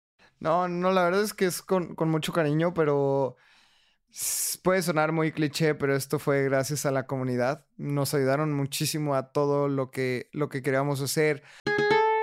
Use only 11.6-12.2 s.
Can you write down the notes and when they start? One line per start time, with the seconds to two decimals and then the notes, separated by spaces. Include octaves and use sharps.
11.67 G#4
11.78 G#4
11.91 A4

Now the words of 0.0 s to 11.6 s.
No, no, la verdad es que es con mucho cariño, pero puede sonar muy cliché, pero esto fue gracias a la comunidad. Nos ayudaron muchísimo a todo lo que, lo que queríamos hacer.